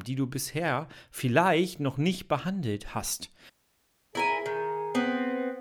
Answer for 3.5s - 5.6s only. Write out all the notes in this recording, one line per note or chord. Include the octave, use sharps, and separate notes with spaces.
E4 G#4 A#4 G#5
D#3
B3 C4